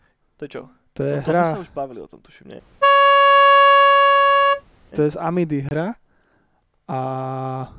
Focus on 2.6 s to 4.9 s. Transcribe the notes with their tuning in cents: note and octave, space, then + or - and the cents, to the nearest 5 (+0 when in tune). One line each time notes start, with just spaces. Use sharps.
C#5 +15